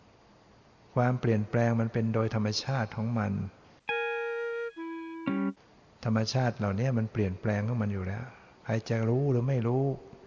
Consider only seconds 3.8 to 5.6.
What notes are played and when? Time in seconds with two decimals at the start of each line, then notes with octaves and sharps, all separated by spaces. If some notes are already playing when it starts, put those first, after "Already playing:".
3.89 A#4 G#5
4.76 E4
5.27 G3 C#4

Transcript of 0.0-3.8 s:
ความเปลี่ยนแปลงมันเป็นโดยธรรมชาติของมัน